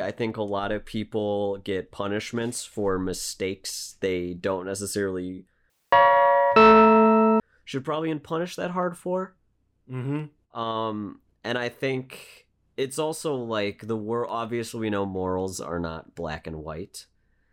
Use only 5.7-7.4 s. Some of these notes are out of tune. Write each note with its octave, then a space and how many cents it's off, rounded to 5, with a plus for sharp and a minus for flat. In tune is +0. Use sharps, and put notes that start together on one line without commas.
C#5 +25 F5 +0 A#5 +45
A3 +0 A#5 +0 E6 +0